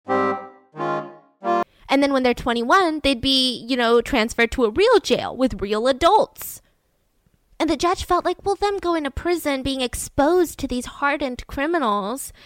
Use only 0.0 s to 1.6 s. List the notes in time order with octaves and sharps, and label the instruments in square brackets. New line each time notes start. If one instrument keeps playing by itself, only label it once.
[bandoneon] G#2 G3 C4 G4
D#3 G#3 C#4 F4
G3 A#3 F4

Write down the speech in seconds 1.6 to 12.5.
And then when they're 21, they'd be, you know, transferred to a real jail with real adults. And the judge felt like, well, them going to prison, being exposed to these hardened criminals,